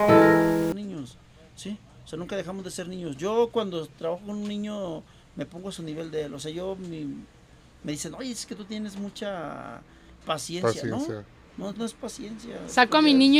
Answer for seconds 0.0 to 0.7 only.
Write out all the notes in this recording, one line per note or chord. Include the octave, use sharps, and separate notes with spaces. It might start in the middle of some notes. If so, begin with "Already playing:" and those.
Already playing: G#3
E3 A4
A#4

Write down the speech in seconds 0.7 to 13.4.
niños, ¿sí? O sea, nunca dejamos de ser niños. Yo cuando trabajo con un niño me pongo a su nivel de él. O sea, yo mi- me dicen, oye, es que tú tienes mucha paciencia, Paciencia. ¿no? No, no es paciencia. Saco a mi niño